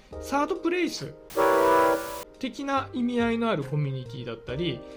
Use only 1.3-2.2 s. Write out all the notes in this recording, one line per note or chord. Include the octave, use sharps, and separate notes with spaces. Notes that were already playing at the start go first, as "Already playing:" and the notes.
E4 G4 A#4 B4 C#5 D5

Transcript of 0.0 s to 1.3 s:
サードプレイス